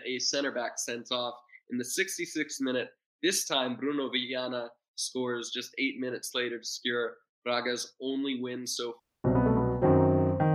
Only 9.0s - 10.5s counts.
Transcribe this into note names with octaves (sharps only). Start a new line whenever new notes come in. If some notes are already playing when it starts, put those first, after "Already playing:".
C2 B2 F#3 C4
B3
A3
B3
F#2 D#3 F#3 C4
D#3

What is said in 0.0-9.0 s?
a center back sent off in the 66th minute. This time, Bruno Viana scores just eight minutes later to secure Braga's only win so